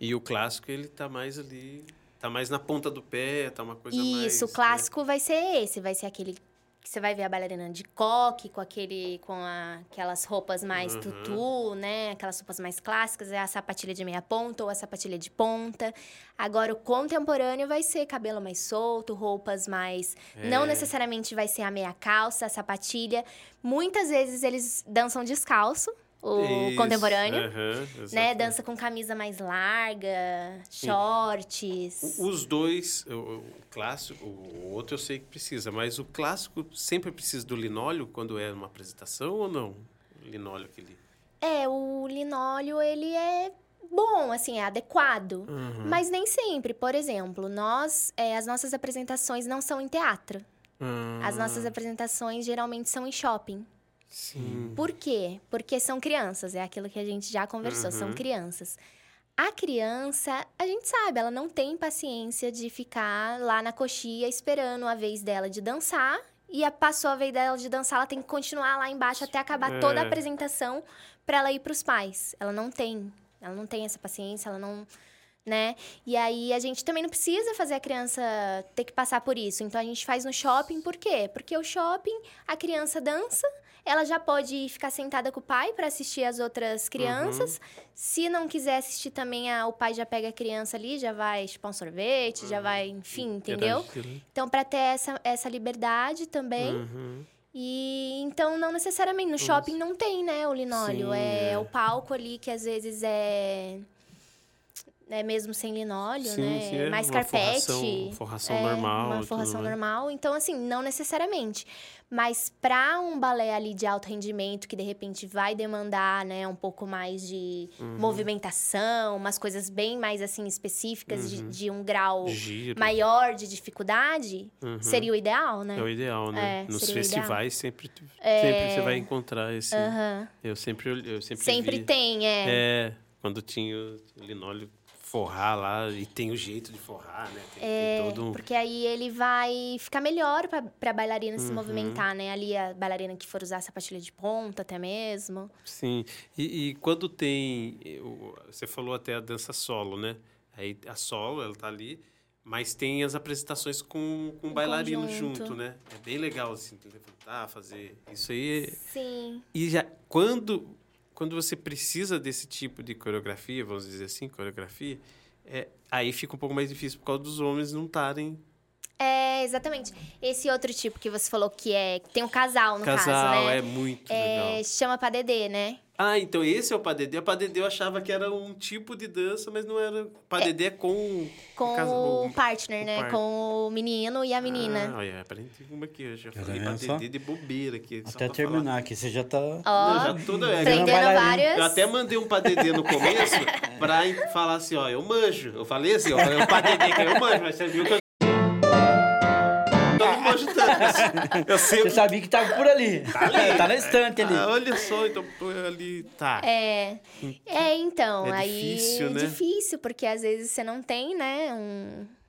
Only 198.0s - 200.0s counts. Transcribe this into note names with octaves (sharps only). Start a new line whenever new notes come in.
A2 F3 A3
D5
F2 F3 A3 F5
F2 F3 A3
F5
D2 D3 F3 A3 D5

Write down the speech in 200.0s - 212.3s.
já não manjo tanto. Eu sei o Você sabia que tava por ali. ali. tá na estante ali. Ah, olha só, então ali. Tá. É, é então, É aí difícil, né? difícil, porque às vezes você não tem, né, um,